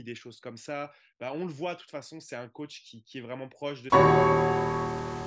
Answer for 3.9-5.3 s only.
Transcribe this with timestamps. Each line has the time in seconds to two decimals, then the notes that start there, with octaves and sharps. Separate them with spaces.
3.92 D#1 F#4 C#5 B5 C#6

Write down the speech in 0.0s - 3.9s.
des choses comme ça. Bah, on le voit, de toute façon, c'est un coach qui, est vraiment proche de